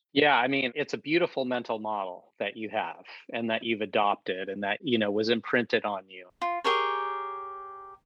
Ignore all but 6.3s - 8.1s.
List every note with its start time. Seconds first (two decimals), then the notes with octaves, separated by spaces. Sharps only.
6.41 F4
6.64 G4 G#4 A#4 C#5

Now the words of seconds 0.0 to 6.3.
Yeah, I mean, it's a beautiful mental model that you have and that you've adopted and that, you know, was imprinted on you.